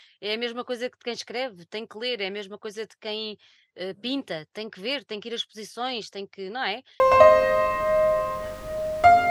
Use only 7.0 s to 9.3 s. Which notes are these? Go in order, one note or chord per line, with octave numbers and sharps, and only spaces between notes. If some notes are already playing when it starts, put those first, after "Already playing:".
Already playing: C5
C5
D#5
F5